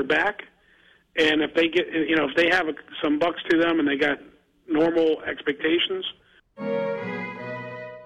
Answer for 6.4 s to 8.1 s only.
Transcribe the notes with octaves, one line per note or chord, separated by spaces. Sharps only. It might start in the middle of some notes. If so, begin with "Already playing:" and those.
C#3 E3 G#3 B3 A#4 C#5
A#2 F#3 B3 G#4 B4
B2 A#3 B4 D#5